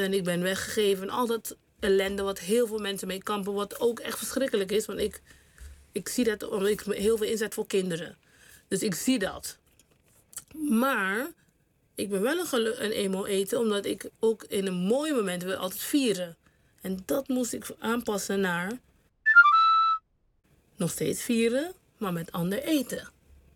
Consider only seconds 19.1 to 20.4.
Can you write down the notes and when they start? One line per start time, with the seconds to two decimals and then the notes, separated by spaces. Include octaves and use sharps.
19.26 A6
19.35 F6
19.44 D6
19.52 E6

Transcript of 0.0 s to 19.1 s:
en ik ben weggegeven. En al dat ellende wat heel veel mensen mee kampen... wat ook echt verschrikkelijk is. Want ik, ik zie dat omdat ik me heel veel inzet voor kinderen. Dus ik zie dat. Maar ik ben wel een, gelu- een emo eten... omdat ik ook in een mooie moment wil altijd vieren. En dat moest ik aanpassen naar